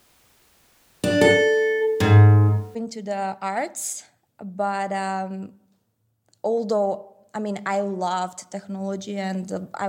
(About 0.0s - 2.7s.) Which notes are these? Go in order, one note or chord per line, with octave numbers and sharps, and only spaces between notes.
D4
A4
G#2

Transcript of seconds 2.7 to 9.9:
into the arts, but um, although I mean I loved technology and uh, I